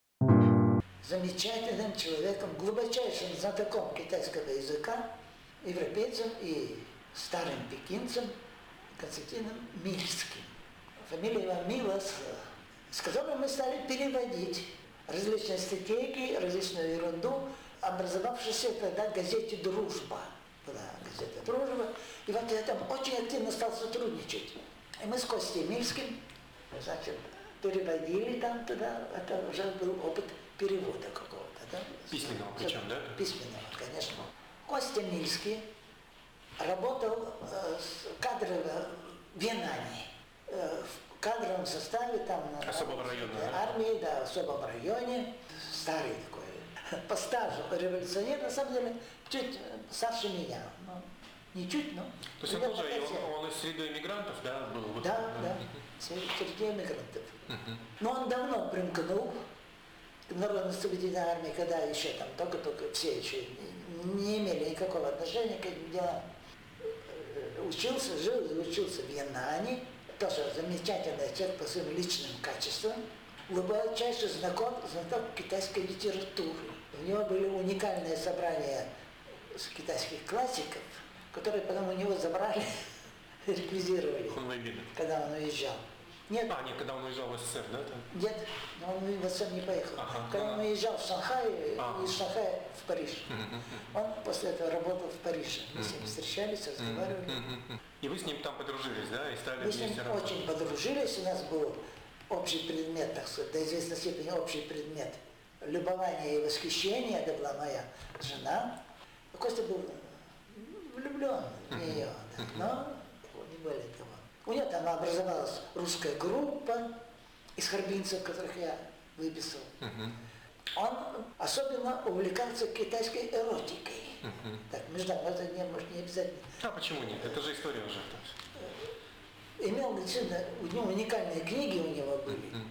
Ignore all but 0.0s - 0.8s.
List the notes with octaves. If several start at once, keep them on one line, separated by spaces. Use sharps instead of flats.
C3
G2 A#2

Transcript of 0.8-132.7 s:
замечательным человеком, глубочайшим знатоком китайского языка, европейцем и старым пекинцем Константином Мильским. Фамилия его Милос, с которым мы стали переводить различные статейки, различную ерунду, образовавшейся тогда газете «Дружба». Была газета «Дружба». И вот я там очень активно стал сотрудничать. И мы с Костей Мильским, значит, переводили там туда, это уже был опыт перевода какого-то. Да? Письменного причем, да? Письменного, конечно. Костя Мильский работал э, с кадрово в Янане, э, в кадровом составе там на Особого на- района, на да? армии, да, в особом районе, старый такой, по стажу революционер, на самом деле, чуть э, старше меня, ну, не чуть, но... То есть он тоже, и 50. он, он из среды иммигрантов, да, был? Вот, Да, да, среди эмигрантов. Но он давно примкнул Народно-освободительной армии, когда еще там только-только все еще не- имели никакого отношения к этим делам. Э, Учился, жил и учился в Янане, тоже замечательный человек по своим личным качествам, глубочайший знаком, знаток китайской литературы. У него были уникальные собрания с китайских классиков, которые потом у него забрали, реквизировали когда он уезжал. Нет, А, нет, когда он уезжал в СССР, да? Там? нет, он в СССР не поехал. Ага. Когда он уезжал в Шанхай, Ага. из Шанхая в Париж. Он после этого работал в Париже. Мы с ним встречались, разговаривали. И вы с ним там подружились, да, и стали Мы с ним работать? очень подружились, у нас был общий предмет, так сказать, до известной степени общий предмет любования и восхищения, это была моя жена. Костя был влюблен в нее, да, но не более того. У нее там образовалась русская группа из харбинцев, которых я выписал. Он особенно увлекался китайской эротикой. Так, между нами, это не, может, не обязательно. А почему нет? Это же история уже. есть. имел действительно, у него уникальные книги у него были.